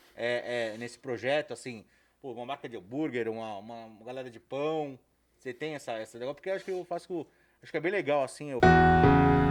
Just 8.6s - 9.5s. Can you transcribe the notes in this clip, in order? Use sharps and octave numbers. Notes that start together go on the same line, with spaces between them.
E2 F#4
C#3